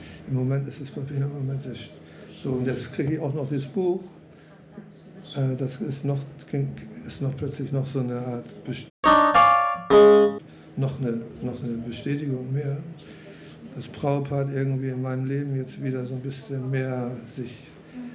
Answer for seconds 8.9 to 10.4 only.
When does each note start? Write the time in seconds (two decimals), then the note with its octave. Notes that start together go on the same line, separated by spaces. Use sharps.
9.04 D4 D#4 C#5
9.35 C#5 D5 F5 G#5
9.91 C#3 G#3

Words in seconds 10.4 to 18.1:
noch eine, noch eine Bestätigung mehr dass Prabhupada irgendwie in meinem Leben jetzt wieder so ein bisschen mehr sich